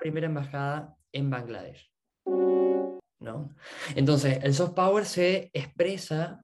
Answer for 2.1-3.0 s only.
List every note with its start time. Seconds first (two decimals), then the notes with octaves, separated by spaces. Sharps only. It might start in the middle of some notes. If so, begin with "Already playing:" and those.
2.28 G3 C4 C#4 F#4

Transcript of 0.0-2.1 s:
primera embajada en Bangladesh,